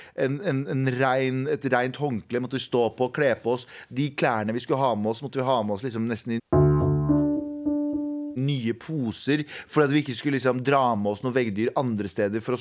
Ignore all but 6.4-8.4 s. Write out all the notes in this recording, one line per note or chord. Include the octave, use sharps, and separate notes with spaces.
D2
D2
D4
D4
D4
D4